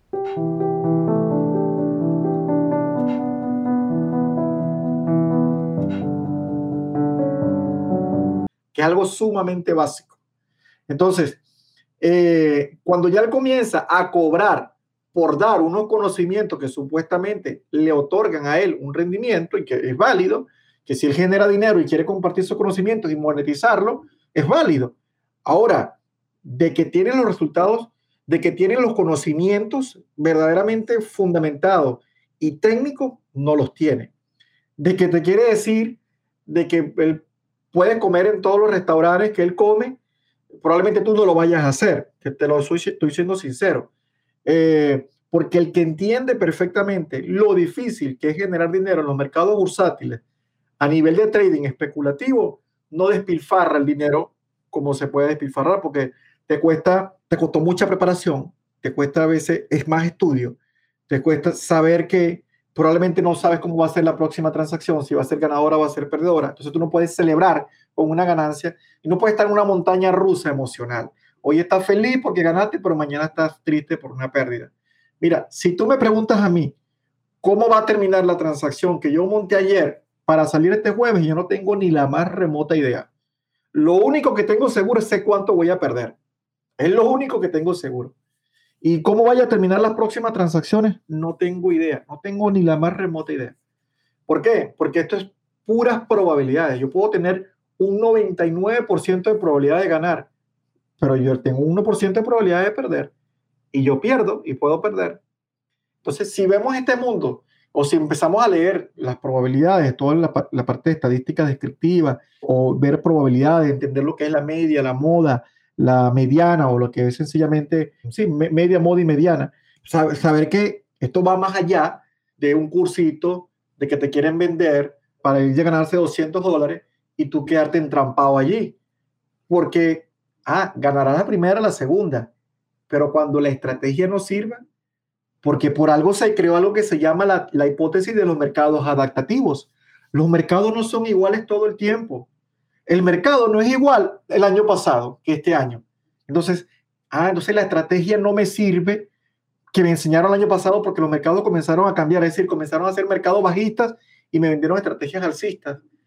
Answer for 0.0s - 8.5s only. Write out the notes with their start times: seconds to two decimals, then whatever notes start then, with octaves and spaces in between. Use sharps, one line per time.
0.13 G4
0.36 E3
0.60 G4
0.84 E3
1.08 A3
1.31 D4
1.54 G4
1.78 D4
2.01 E3
2.24 G4
2.48 D4
2.71 D4
2.95 B3
3.19 B3
3.42 B3
3.65 B3
3.89 E3
4.12 B3
4.37 E4
4.60 E3
4.83 B3
5.07 E3
5.30 B3
5.54 B3
5.78 G2
6.01 D3
6.25 D3
6.48 D3
6.72 D3
6.95 D3
7.19 C#4
7.42 G2
7.66 D3
7.90 F#3
8.13 G2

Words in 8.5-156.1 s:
que es algo sumamente básico. Entonces, eh, cuando ya él comienza a cobrar por dar unos conocimientos que supuestamente le otorgan a él un rendimiento y que es válido, que si él genera dinero y quiere compartir esos conocimientos y monetizarlo, es válido. Ahora, de que tienen los resultados, de que tienen los conocimientos verdaderamente fundamentados y técnicos, no los tiene. De que te quiere decir de que el puede comer en todos los restaurantes que él come, probablemente tú no lo vayas a hacer, que te lo estoy, estoy siendo sincero. Eh, porque el que entiende perfectamente lo difícil que es generar dinero en los mercados bursátiles a nivel de trading especulativo, no despilfarra el dinero como se puede despilfarrar, porque te cuesta, te costó mucha preparación, te cuesta a veces, es más estudio, te cuesta saber que probablemente no sabes cómo va a ser la próxima transacción, si va a ser ganadora o va a ser perdedora. Entonces tú no puedes celebrar con una ganancia y no puedes estar en una montaña rusa emocional. Hoy estás feliz porque ganaste, pero mañana estás triste por una pérdida. Mira, si tú me preguntas a mí cómo va a terminar la transacción que yo monté ayer para salir este jueves, yo no tengo ni la más remota idea. Lo único que tengo seguro es sé cuánto voy a perder. Es lo único que tengo seguro. ¿Y cómo vaya a terminar las próximas transacciones? No tengo idea, no tengo ni la más remota idea. ¿Por qué? Porque esto es puras probabilidades. Yo puedo tener un 99% de probabilidad de ganar, pero yo tengo un 1% de probabilidad de perder y yo pierdo y puedo perder. Entonces, si vemos este mundo o si empezamos a leer las probabilidades, toda la, la parte de estadística descriptiva o ver probabilidades, entender lo que es la media, la moda, la mediana o lo que es sencillamente, sí, media, moda y mediana, saber, saber que esto va más allá de un cursito de que te quieren vender para ir a ganarse 200 dólares y tú quedarte entrampado allí. Porque, ah, ganarás la primera, la segunda, pero cuando la estrategia no sirva, porque por algo se creó algo que se llama la, la hipótesis de los mercados adaptativos. Los mercados no son iguales todo el tiempo. El mercado no es igual el año pasado que este año. Entonces, ah, entonces la estrategia no me sirve que me enseñaron el año pasado porque los mercados comenzaron a cambiar, es decir, comenzaron a ser mercados bajistas y me vendieron estrategias alcistas